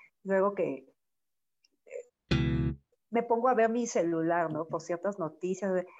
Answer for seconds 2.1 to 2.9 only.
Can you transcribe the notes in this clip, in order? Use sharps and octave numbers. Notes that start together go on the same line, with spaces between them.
C#2 B2 E3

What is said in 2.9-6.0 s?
me pongo a ver mi celular, ¿no? Por ciertas noticias,